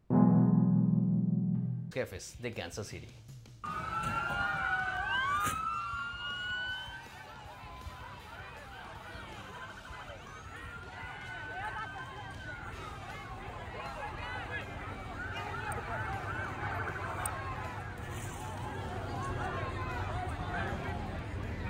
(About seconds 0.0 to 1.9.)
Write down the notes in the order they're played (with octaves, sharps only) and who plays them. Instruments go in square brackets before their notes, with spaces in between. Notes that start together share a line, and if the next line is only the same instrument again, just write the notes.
[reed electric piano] B2 E3 F#3 G#3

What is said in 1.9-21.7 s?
jefes de Kansas City.